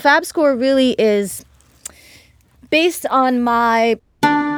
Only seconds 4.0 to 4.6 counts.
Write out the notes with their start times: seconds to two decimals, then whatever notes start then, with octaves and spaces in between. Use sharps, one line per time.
4.23 D4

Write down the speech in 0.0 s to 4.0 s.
FAB score really is based on my